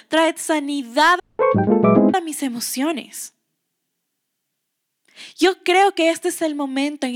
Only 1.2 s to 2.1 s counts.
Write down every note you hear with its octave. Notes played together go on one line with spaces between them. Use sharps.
A4 B4 C5 C#6
G#2 F#3 D#4 G4 G5
G#3 A#3 F4 A4
A#2 F#3 G#3 B4 E5 D6
G#3 B3 C4 D#4 E4 G#4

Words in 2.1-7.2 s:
a mis emociones. Yo creo que este es el momento en